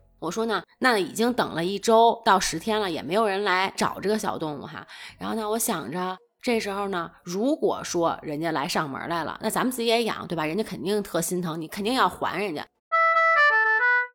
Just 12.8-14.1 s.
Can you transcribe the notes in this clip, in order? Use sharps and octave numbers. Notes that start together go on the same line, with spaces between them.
E5
E5
D5
A4
A4
B4